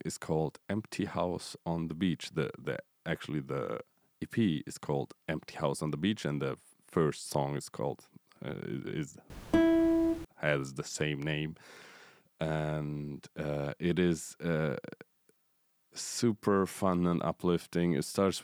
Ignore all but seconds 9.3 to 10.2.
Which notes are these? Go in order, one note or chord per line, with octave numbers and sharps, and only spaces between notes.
E4